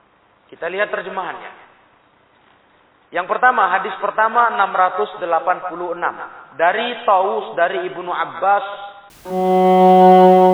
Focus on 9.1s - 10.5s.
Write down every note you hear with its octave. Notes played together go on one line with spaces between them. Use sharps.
F#3